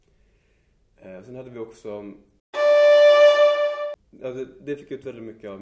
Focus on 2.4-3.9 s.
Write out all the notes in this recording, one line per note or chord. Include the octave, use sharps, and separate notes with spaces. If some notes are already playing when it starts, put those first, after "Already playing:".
D5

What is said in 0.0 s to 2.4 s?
Eh, sen hade vi också...